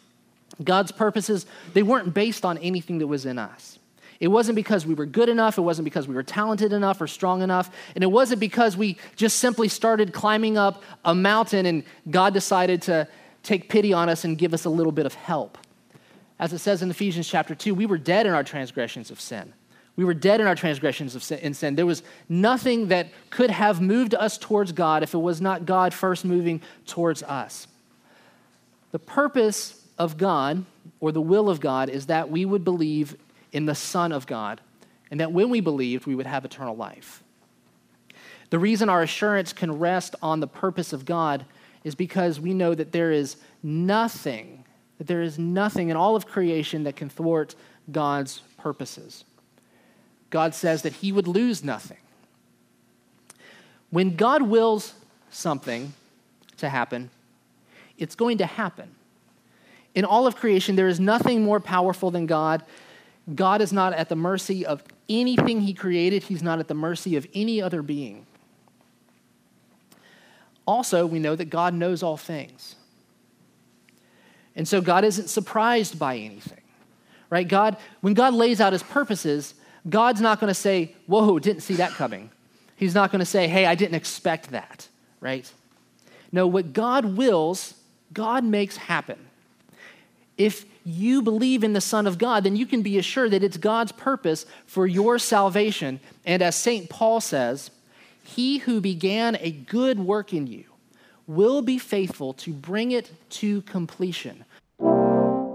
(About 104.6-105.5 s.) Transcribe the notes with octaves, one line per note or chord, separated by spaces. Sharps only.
C2 C3 G3 A#3 E4
C4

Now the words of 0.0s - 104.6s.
God's purposes, they weren't based on anything that was in us. It wasn't because we were good enough, it wasn't because we were talented enough or strong enough, and it wasn't because we just simply started climbing up a mountain and God decided to take pity on us and give us a little bit of help. As it says in Ephesians chapter 2, we were dead in our transgressions of sin. We were dead in our transgressions of sin, in sin. There was nothing that could have moved us towards God if it was not God first moving towards us. The purpose of God, or the will of God, is that we would believe in the Son of God, and that when we believed, we would have eternal life. The reason our assurance can rest on the purpose of God is because we know that there is nothing, that there is nothing in all of creation that can thwart God's purposes. God says that he would lose nothing. When God wills something to happen, it's going to happen. In all of creation, there is nothing more powerful than God. God is not at the mercy of anything He created, He's not at the mercy of any other being. Also, we know that God knows all things. And so God isn't surprised by anything. Right? God, when God lays out his purposes, God's not going to say, Whoa, didn't see that coming. He's not going to say, Hey, I didn't expect that. Right? No, what God wills, God makes happen. If you believe in the Son of God, then you can be assured that it's God's purpose for your salvation. And as St. Paul says, he who began a good work in you will be faithful to bring it to completion.